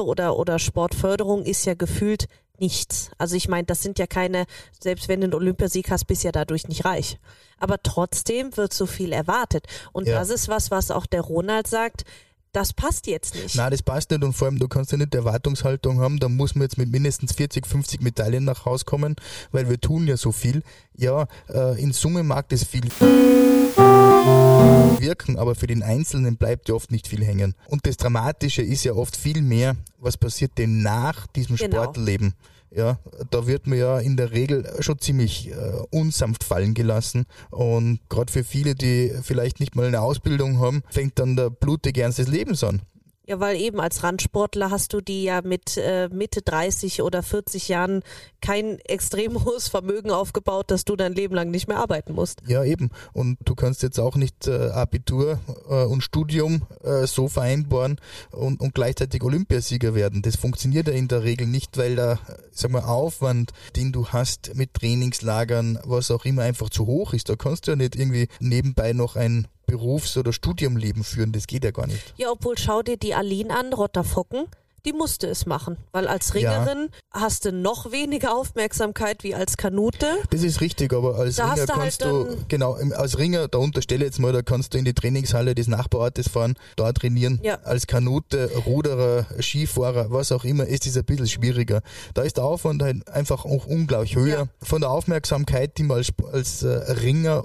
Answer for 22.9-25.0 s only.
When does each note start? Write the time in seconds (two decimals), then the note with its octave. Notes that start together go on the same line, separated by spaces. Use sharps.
23.01 B3 C#4
23.78 B2 G4
24.11 F4
24.25 C3
24.59 E2 A#3